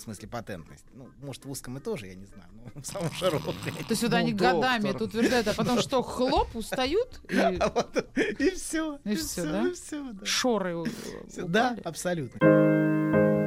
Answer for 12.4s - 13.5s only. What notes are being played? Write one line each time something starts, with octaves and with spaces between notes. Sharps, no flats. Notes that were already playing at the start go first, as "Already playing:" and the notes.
D#3 G#3 D#4 C5
D#3 G#3 D#4 C5